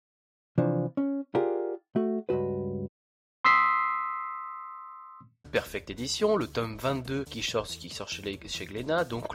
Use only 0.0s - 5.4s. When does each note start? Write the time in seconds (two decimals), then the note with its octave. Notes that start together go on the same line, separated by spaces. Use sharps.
0.58 C3 E3 F3 D4
0.97 C#4
1.35 F4 G4 G#4 A#4 D5 F#5
1.96 A3 F#4
2.29 C#2 G2 B2 F#4 B4
3.45 C6 D#6 E6 B6 C7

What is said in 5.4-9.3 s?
Perfect Edition, le tome 22 qui sort, qui sort chez, chez donc